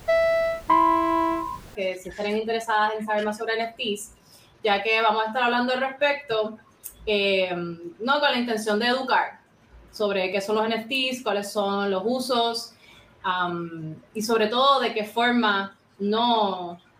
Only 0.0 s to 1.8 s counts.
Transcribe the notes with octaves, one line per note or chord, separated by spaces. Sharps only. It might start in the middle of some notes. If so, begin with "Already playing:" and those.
E5
E4 B5 C6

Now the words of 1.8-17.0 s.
que si estén interesadas en saber más sobre NFTs, ya que vamos a estar hablando al respecto, eh, no con la intención de educar sobre qué son los NFTs, cuáles son los usos um, y sobre todo de qué forma no